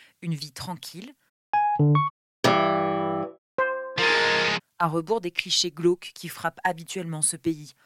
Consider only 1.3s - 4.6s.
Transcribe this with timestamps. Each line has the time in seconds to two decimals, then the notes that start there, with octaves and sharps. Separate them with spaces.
1.53 G#5
1.79 D3
1.95 C#6
2.44 G2 E3
3.58 C5
3.98 F3 G#3 A#4 A6